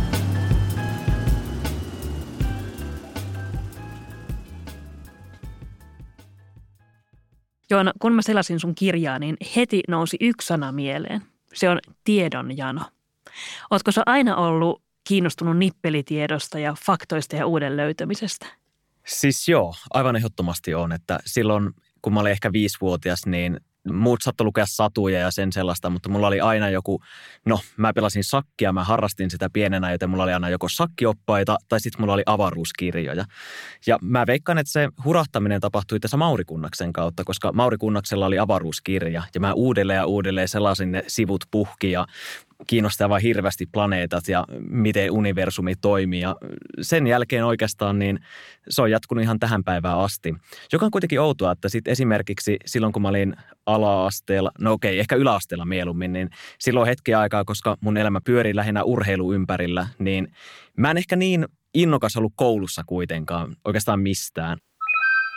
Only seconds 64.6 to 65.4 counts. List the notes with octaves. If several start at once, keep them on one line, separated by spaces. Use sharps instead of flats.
E6
D#7
E6
G6